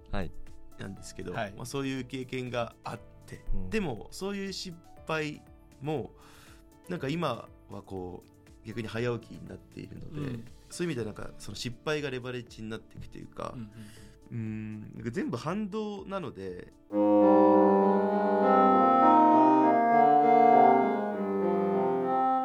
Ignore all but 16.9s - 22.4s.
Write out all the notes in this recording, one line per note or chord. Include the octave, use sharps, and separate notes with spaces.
G#2
G3
G2
G#3
G2
C4
A#2
D#4
C3
A#3
D3
A#3
C3
G#3
G2
F3
C3
C4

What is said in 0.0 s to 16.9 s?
はい。なんですけど、はい。まあ、そういう経験があって、うん。でもそういう失敗もなんか今はこう逆に早起きになっているので、うん。そういう意味ではなんかその失敗がレバレッジになっていくというかうんうん全部反動なので